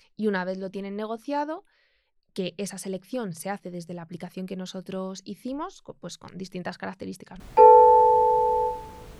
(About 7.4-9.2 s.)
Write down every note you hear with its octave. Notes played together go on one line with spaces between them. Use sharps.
A4 B4 A5